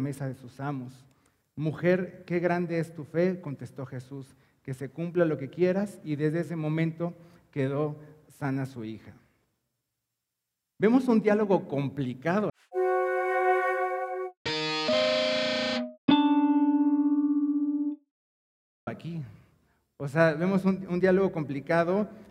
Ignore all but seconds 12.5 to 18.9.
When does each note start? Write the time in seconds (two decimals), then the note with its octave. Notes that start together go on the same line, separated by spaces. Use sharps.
12.73 F#4 C5 F#5
14.46 D#4 A#4
14.88 B3 C5 D#5
16.09 C#4 D4 A5